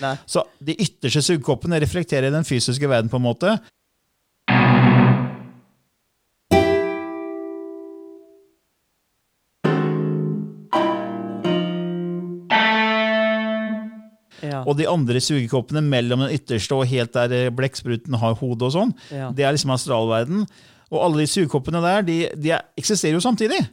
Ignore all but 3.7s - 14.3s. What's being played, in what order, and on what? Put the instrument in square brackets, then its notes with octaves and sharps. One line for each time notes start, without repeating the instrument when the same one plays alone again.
[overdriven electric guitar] C2 B2
[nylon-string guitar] E4 G4
[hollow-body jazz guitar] D#3 G#3 C#4 F#4 A4 C5
G2 A#2 E4 D#5 G5 B5
F3 D#4
[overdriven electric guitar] A3 A5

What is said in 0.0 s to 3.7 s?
Nei. Så de ytterste sugekoppene reflekterer den fysiske verden, på en måte.